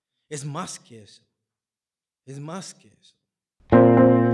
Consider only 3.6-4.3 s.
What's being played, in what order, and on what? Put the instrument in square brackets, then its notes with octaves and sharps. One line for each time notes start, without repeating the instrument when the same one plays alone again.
[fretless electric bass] A#2 [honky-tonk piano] C4
[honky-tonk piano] C4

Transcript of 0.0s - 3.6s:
es más que eso. Es más que eso.